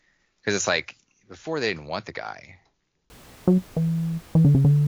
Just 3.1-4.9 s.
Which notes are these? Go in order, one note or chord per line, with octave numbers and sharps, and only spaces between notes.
F#3
E3
E3
D3
C#3
D3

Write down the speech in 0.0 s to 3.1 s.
because it's like before they didn't want the guy,